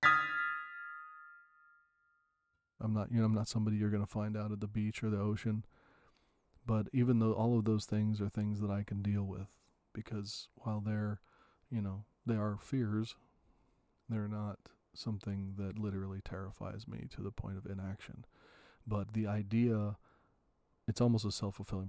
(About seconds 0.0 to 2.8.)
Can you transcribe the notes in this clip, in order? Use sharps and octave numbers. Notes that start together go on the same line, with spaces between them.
D#6 F6 G#6 A6 B6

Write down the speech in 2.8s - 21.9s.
I'm not. You know, I'm not somebody you're going to find out at the beach or the ocean. But even though all of those things are things that I can deal with, because while they're, you know, they are fears, they're not something that literally terrifies me to the point of inaction. But the idea, it's almost a self fulfilling